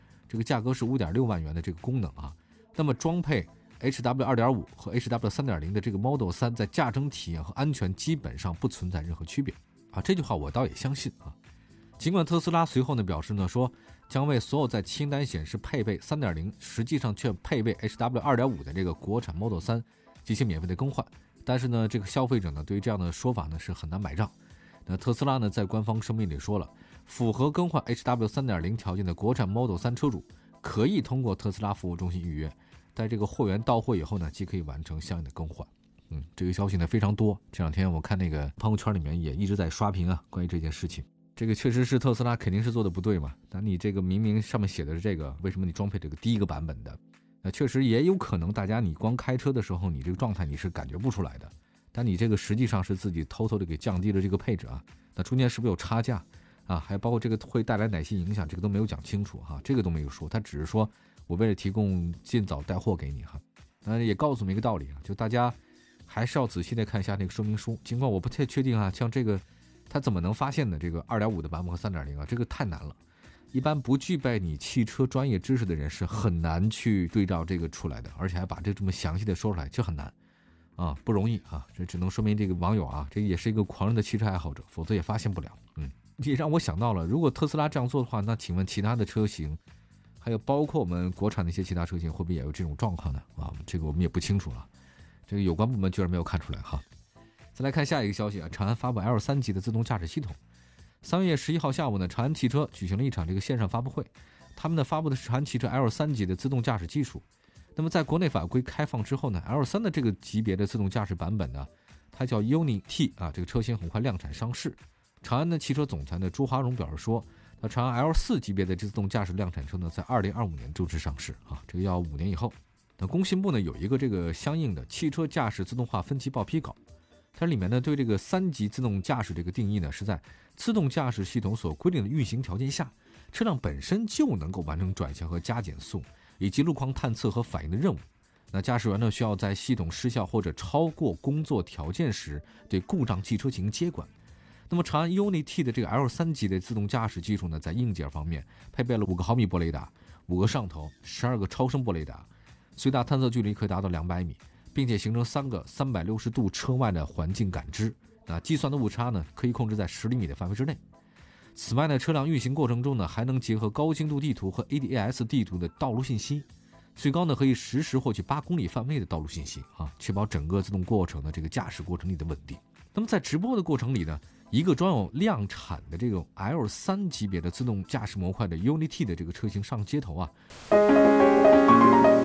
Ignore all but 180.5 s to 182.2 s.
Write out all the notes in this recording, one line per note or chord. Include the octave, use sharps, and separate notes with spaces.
G#3 D#5
C#4
D#5
G#3
G4 C#5
G#3
D#5
C#4
A#2 C#6
G3 C6
A#5
A#2 D#5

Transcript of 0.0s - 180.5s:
这个价格是五点六万元的这个功能啊，那么装配 HW 二点五和 HW 三点零的这个 Model 三，在驾乘体验和安全基本上不存在任何区别 啊。这句话我倒也相信啊。尽管特斯拉随后呢表示呢说 将为所有在清单显示配备3.0，实际上却配备 HW 2.5的这个国产 Model 3 进行免费的更换，但是呢这个消费者呢对于这样的说法呢是很难买账。那特斯拉呢在官方声明里说了，符合更换 HW 3.0条件的国产 Model 3车主 可以通过特斯拉服务中心预约，在这个货源到货以后呢即可以完成相应的更换。嗯，这个消息呢非常多，这两天我看那个朋友圈里面也一直在刷屏啊，关于这件事情。这个确实是特斯拉肯定是做的不对嘛？那你这个明明上面写的是这个，为什么你装配这个第一个版本的？那确实也有可能，大家你光开车的时候，你这个状态你是感觉不出来的。但你这个实际上是自己偷偷的给降低了这个配置啊。那中间是不是有差价啊？还包括这个会带来哪些影响？这个都没有讲清楚哈，这个都没有说。他只是说我为了提供尽早带货给你哈。那也告诉我们一个道理啊，就大家还是要仔细的看一下那个说明书。尽管我不太确定啊，像这个。他怎么能发现呢？这个二点五的版本和三点零啊，这个太难了。一般不具备你汽车专业知识的人是很难去对照这个出来的，而且还把这这么详细的说出来，就很难啊，不容易啊。这只能说明这个网友啊，这也是一个狂热的汽车爱好者，否则也发现不了。嗯，也让我想到了，如果特斯拉这样做的话，那请问其他的车型，还有包括我们国产的一些其他车型，会不会也有这种状况呢？啊，这个我们也不清楚了。这个有关部门居然没有看出来哈。再来看下一个消息啊，长安发布 L 三级的自动驾驶系统。三月十一号下午呢，长安汽车举行了一场这个线上发布会，他们呢发布的是长安汽车 L 三级的自动驾驶技术。那么在国内法规开放之后呢，L 三的这个级别的自动驾驶版本呢，它叫 UNI T 啊，这个车型很快量产上市。长安的汽车总裁呢朱华荣表示说，那长安 L 四级别的自动驾驶量产车呢，在二零二五年正式上市啊，这个要五年以后。那工信部呢有一个这个相应的汽车驾驶自动化分级报批稿。它里面呢，对这个三级自动驾驶这个定义呢，是在自动驾驶系统所规定的运行条件下，车辆本身就能够完成转向和加减速，以及路况探测和反应的任务。那驾驶员呢，需要在系统失效或者超过工作条件时，对故障汽车进行接管。那么长安 UNI-T 的这个 L 三级的自动驾驶技术呢，在硬件方面配备了五个毫米波雷达、五个上头、十二个超声波雷达，最大探测距离可以达到两百米。并且形成三个三百六十度车外的环境感知，那，计算的误差呢可以控制在十厘米的范围之内。此外呢，车辆运行过程中呢还能结合高精度地图和 ADAS 地图的道路信息，最高呢可以实时获取八公里范围的道路信息啊，确保整个自动过程的这个驾驶过程里的稳定。那么在直播的过程里呢，一个装有量产的这种 L 三级别的自动驾驶模块的 Unity 的这个车型上街头啊，